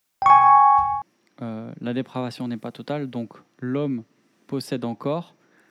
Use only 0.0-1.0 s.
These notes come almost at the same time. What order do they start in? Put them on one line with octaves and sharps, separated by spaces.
G5 C#6 G#5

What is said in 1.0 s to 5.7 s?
euh, la dépravation n'est pas totale, donc l'homme possède encore